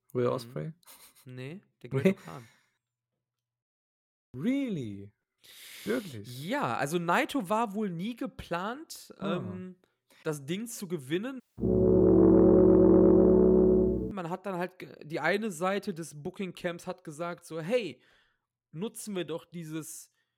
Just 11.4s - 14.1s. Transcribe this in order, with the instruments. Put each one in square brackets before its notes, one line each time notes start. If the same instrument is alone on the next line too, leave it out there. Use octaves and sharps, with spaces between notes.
[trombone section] B1 A2